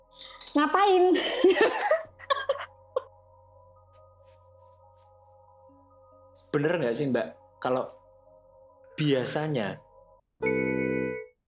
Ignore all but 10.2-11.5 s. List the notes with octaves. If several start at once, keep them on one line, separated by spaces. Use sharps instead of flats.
C2 A4 B4 C#7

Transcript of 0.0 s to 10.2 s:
Ngapain? Bener nggak sih mbak? Kalau biasanya